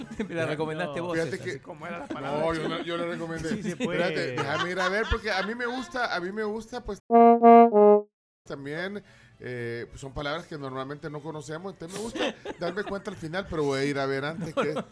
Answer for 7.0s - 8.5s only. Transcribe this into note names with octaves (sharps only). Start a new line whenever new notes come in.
A#3
A#3
G#3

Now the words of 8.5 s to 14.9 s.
también, eh, pues, son palabras que normalmente no conocemos, entonces me gusta darme cuenta al final, pero voy a ir a ver antes que...